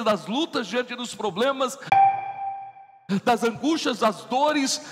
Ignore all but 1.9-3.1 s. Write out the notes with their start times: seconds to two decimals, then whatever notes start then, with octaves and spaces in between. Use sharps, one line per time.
1.92 G5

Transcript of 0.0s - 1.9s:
das lutas, diante dos problemas,